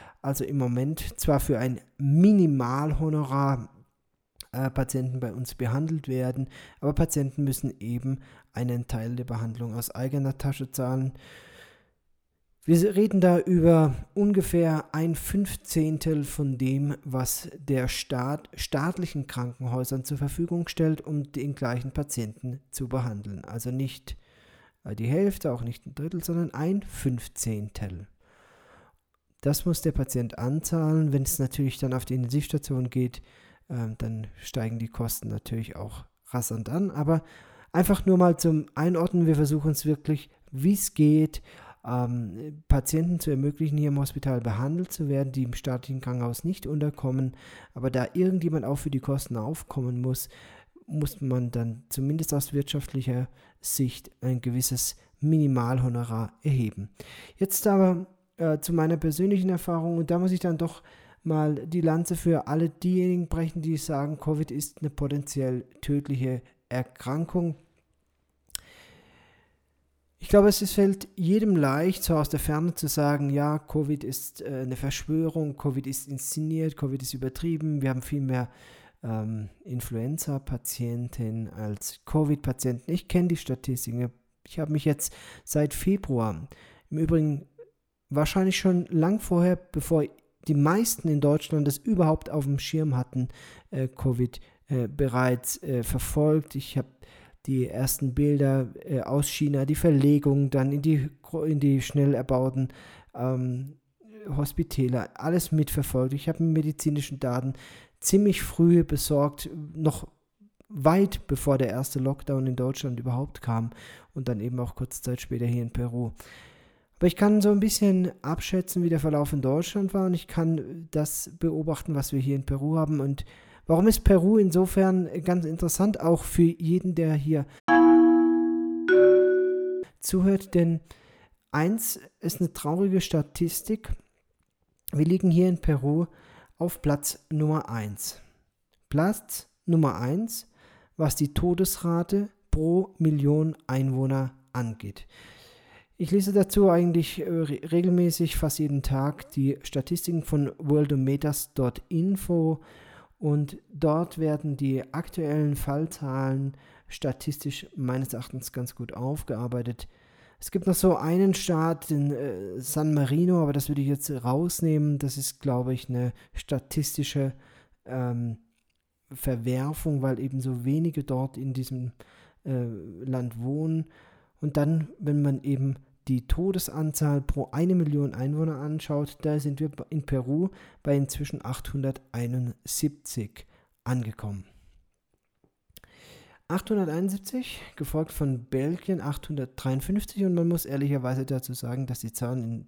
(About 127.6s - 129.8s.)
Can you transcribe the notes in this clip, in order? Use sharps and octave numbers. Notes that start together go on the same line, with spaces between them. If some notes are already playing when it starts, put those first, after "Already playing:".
B3 E4 F5 G#5 C#6 G#6
F#4 D5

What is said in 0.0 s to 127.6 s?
also im Moment zwar für ein Minimalhonorar äh, Patienten bei uns behandelt werden, aber Patienten müssen eben einen Teil der Behandlung aus eigener Tasche zahlen. Wir reden da über ungefähr ein Fünfzehntel von dem, was der Staat staatlichen Krankenhäusern zur Verfügung stellt, um den gleichen Patienten zu behandeln. Also nicht äh, die Hälfte, auch nicht ein Drittel, sondern ein Fünfzehntel. Das muss der Patient anzahlen. Wenn es natürlich dann auf die Intensivstation geht, äh, dann steigen die Kosten natürlich auch rasant an. Aber einfach nur mal zum Einordnen, wir versuchen es wirklich, wie es geht, ähm, Patienten zu ermöglichen, hier im Hospital behandelt zu werden, die im staatlichen Krankenhaus nicht unterkommen. Aber da irgendjemand auch für die Kosten aufkommen muss, muss man dann zumindest aus wirtschaftlicher Sicht ein gewisses Minimalhonorar erheben. Jetzt aber äh, zu meiner persönlichen Erfahrung und da muss ich dann doch mal die Lanze für alle diejenigen brechen, die sagen, Covid ist eine potenziell tödliche Erkrankung. Ich glaube, es fällt jedem leicht, so aus der Ferne zu sagen, ja, Covid ist äh, eine Verschwörung, Covid ist inszeniert, Covid ist übertrieben, wir haben viel mehr ähm, Influenza-Patienten als Covid-Patienten. Ich kenne die Statistiken. Ich habe mich jetzt seit Februar, im Übrigen wahrscheinlich schon lang vorher, bevor die meisten in Deutschland das überhaupt auf dem Schirm hatten, äh, Covid äh, bereits äh, verfolgt. Ich habe die ersten Bilder äh, aus China, die Verlegung dann in die, in die schnell erbauten ähm, Hospitäler, alles mitverfolgt. Ich habe medizinischen Daten ziemlich früh besorgt, noch weit bevor der erste Lockdown in Deutschland überhaupt kam und dann eben auch kurze Zeit später hier in Peru. Aber ich kann so ein bisschen abschätzen, wie der Verlauf in Deutschland war und ich kann das beobachten, was wir hier in Peru haben. Und warum ist Peru insofern ganz interessant, auch für jeden, der hier